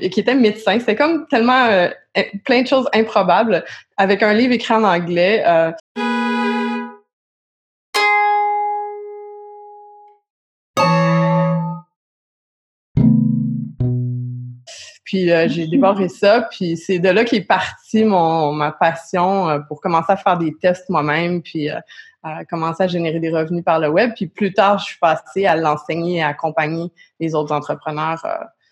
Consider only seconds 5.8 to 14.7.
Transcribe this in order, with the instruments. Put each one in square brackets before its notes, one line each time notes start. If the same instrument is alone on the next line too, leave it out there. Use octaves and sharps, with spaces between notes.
[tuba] A#3 [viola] G#4 B4
[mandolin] G#4 C6
[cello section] E3 [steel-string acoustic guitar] C#5 [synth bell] A5 D#6
[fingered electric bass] C3 D#3 A3 B3
B2